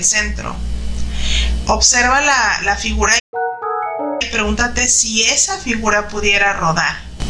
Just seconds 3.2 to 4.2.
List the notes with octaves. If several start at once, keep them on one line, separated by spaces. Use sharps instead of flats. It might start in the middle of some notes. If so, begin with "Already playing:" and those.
A#4 F#5 A#5 F#6
A4 G#5 A5 D#6 E6 G#6
E5 C#7
D4 C#5 D5 A#5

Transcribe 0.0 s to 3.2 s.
centro. Observa la, la figura